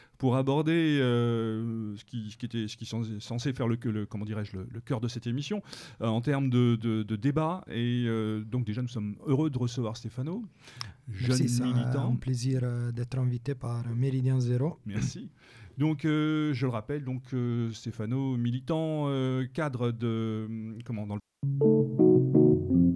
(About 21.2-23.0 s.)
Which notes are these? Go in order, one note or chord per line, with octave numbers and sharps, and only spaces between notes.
C#3
A3 D#4 A4
C3
F3 A#3 D#4 F#4
C3
D#3 A#3 D#4 F#4
F#2
F3 C4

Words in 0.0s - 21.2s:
pour aborder euh, ce, qui, ce, qui, était ce qui est censé faire le, le comment dirais-je le, cœur de cette émission euh, en termes de, de, débat et euh, donc déjà nous sommes heureux de recevoir Stéphano jeune Merci, militant un plaisir d'être invité par Méridien Zéro Merci donc, euh, je le rappelle, donc euh, Stéphano, militant, euh, cadre de comment dans le